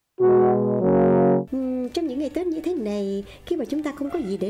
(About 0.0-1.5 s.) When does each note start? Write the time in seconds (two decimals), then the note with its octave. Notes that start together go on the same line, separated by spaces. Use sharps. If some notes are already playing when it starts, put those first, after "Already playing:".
0.21 B2 G#3 F#4
0.79 C#3 F#3 A#3